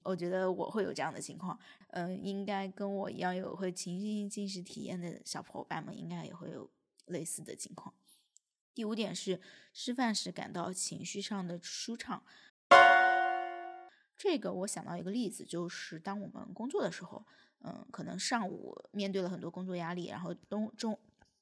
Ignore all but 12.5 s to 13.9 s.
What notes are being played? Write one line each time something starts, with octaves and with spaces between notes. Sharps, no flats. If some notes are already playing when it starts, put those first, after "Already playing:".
F4 C#5 F5 F#5 A#5 C6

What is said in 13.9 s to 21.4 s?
这个我想到一个例子，就是当我们工作的时候，嗯，可能上午面对了很多工作压力，然后中中。